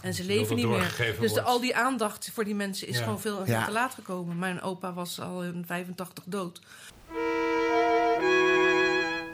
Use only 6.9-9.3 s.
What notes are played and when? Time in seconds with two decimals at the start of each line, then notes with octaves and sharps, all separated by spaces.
7.12 E4 A#4
7.68 F5
8.20 E3 F#4 G#5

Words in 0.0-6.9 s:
En ze leven niet meer. Dus de, al die aandacht voor die mensen is Ja. gewoon veel Ja. te laat gekomen. Mijn opa was al in 85 dood.